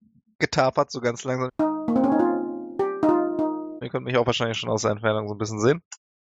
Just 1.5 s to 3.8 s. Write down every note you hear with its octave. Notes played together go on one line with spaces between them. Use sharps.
D#4
A#3
C4
C#4
D#4
F4
G4
D#4
F4
D#4